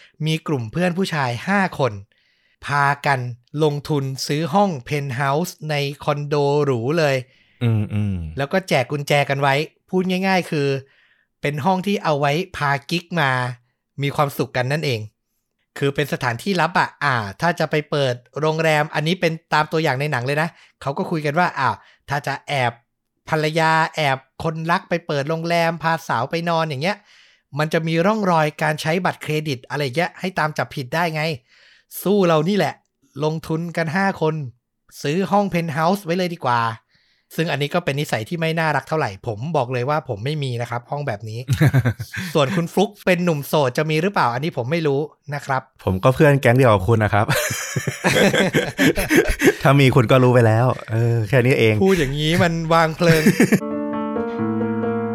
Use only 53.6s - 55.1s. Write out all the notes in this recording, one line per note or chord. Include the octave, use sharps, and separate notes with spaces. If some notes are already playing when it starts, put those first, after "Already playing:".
Already playing: A3 D4
D4
A3
A#3
A2
A#3
A#3